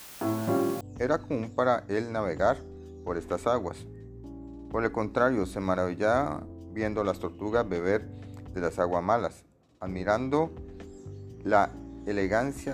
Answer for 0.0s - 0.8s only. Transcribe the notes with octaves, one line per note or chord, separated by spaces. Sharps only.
A2
G3 C#4 F4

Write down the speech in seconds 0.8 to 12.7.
Era común para él navegar por estas aguas por el contrario, se maravillaba viendo las tortugas beber de las aguas malas, admirando la elegancia